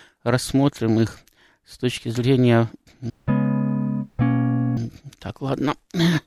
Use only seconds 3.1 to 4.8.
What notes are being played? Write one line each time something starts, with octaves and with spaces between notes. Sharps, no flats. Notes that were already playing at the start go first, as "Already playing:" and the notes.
C#3 G#3 B3
B2 A#3 C#4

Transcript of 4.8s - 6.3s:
Так, ладно,